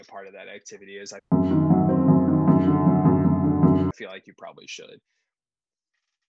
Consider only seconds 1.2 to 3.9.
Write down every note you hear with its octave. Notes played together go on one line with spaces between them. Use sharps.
F#2
D#3
F#3
C4
F#2
D#3
F#2
D3
F#3
F#2
F#2
D3
F#2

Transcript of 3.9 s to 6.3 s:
feel like you probably should.